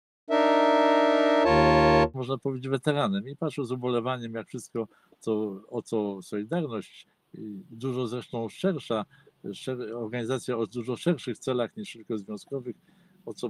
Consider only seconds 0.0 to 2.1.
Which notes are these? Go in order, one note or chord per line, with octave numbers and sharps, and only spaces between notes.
D4 D#4 A#4 E5
D#2 F4 A#4 C#5 A5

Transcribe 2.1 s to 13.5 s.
można powiedzieć, weteranem i patrzę z ubolewaniem, jak wszystko, co, o co Solidarność, dużo zresztą szersza, organizacja o dużo szerszych celach niż tylko związkowych, o co